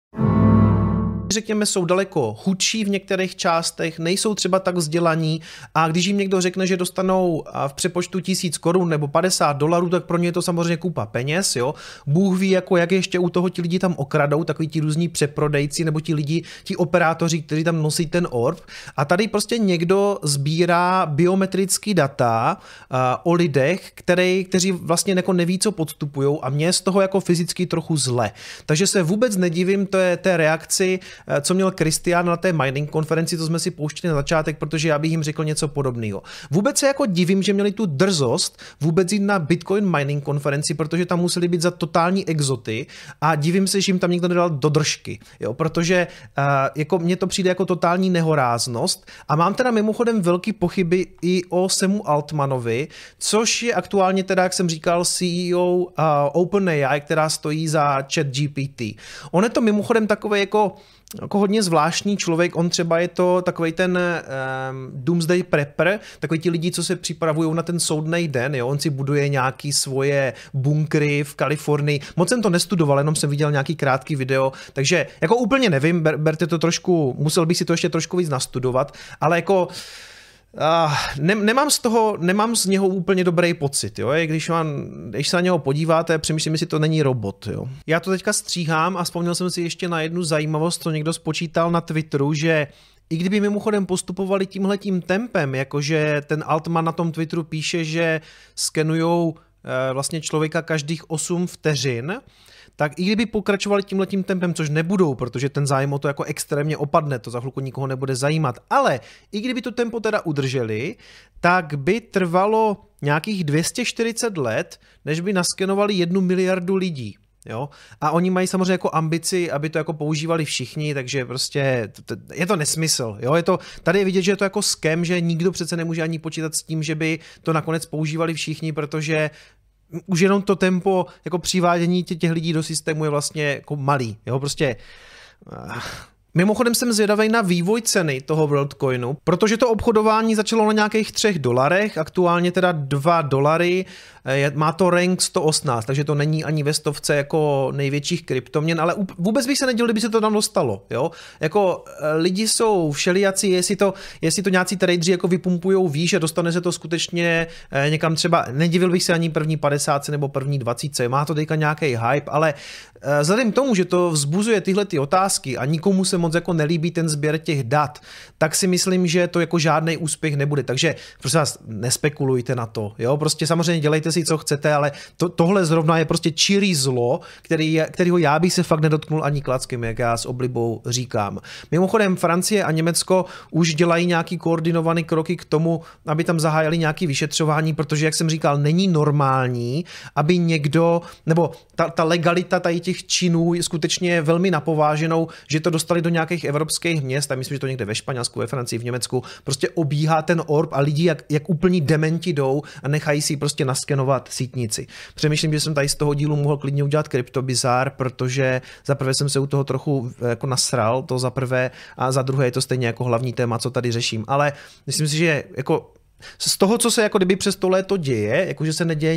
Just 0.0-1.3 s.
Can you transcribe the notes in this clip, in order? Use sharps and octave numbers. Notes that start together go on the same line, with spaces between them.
C2 G#2 C3 E3 F3 A3